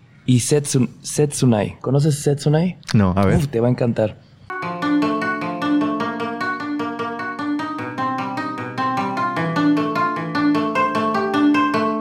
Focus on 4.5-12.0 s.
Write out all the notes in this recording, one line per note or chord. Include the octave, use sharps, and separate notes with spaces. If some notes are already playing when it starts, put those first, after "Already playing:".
Already playing: F#4
F3
D4
A3
F#4
F3
D4
A3
A#3
A#3
F#4
D4
A#3
A#3
F#4
D4
D#4
B2
C4
G3
D#4
B2
C4
G3
F4
E3
D4
A3
F4
E3
D4
A3
C5
A3
G4
D4
C5
A3